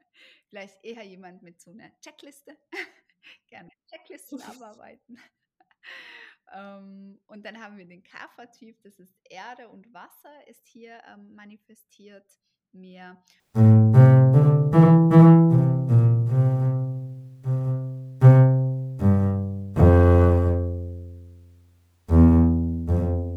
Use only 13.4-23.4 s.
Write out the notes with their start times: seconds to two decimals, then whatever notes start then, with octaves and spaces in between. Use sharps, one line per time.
13.56 A2
13.94 C3
14.34 D3
14.73 E3
15.11 E3
15.51 C3
15.89 A#2
16.28 C3
17.45 C3
18.21 C3
19.00 G2
19.77 F2
22.10 E2
22.88 F2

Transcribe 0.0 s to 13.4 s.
vielleicht eher jemand mit so einer Checkliste. Gerne Checklisten abarbeiten. ähm, und dann haben wir den Kaffertyp, das ist Erde und Wasser, ist hier ähm, manifestiert mehr.